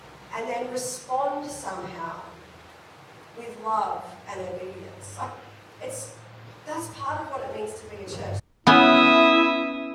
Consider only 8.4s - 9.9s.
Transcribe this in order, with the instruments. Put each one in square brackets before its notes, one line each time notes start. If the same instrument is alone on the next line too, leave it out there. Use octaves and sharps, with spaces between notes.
[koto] B3 C#4 [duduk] E4 [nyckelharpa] E5 D#6